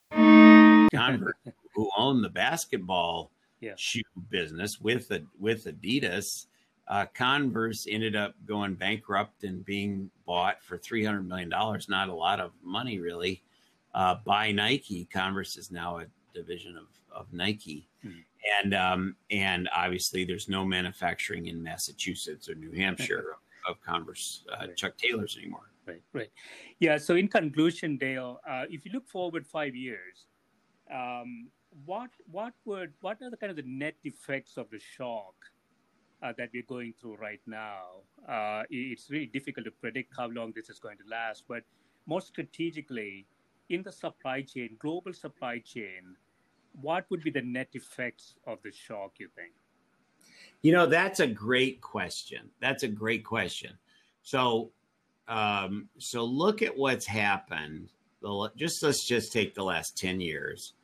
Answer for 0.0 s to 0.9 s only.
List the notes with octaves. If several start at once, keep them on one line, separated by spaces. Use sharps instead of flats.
A3 D#4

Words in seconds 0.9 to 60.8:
Converse, who owned the basketball yeah. shoe business with with Adidas, uh, Converse ended up going bankrupt and being bought for $300 million. Not a lot of money, really, uh, by Nike. Converse is now a division of, of Nike. Hmm. And, um, and obviously, there's no manufacturing in Massachusetts or New Hampshire of Converse uh, right. Chuck Taylors anymore. Right, right. Yeah. So, in conclusion, Dale, uh, if you look forward five years, um, what what would what are the kind of the net effects of the shock uh, that we're going through right now. Uh, it's really difficult to predict how long this is going to last, but more strategically, in the supply chain, global supply chain, what would be the net effects of the shock, you think? You know, that's a great question. That's a great question. So, um, so look at what's happened. the just let's just take the last 10 years